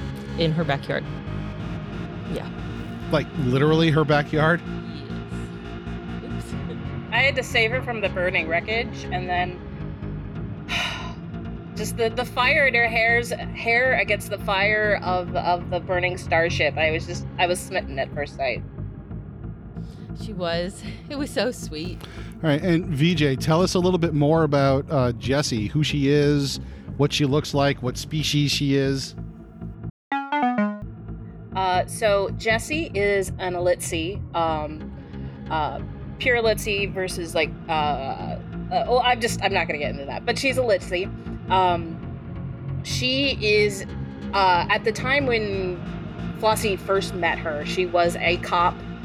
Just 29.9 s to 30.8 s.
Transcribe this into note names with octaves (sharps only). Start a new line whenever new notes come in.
C#4
D4
B3
G#3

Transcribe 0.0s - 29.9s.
in her backyard. Yeah. Like literally her backyard? Yes. Oops. I had to save her from the burning wreckage, and then just the, the fire in her hair's hair against the fire of of the burning starship. I was just I was smitten at first sight. She was. It was so sweet. All right, and VJ, tell us a little bit more about uh, Jessie, who she is, what she looks like, what species she is.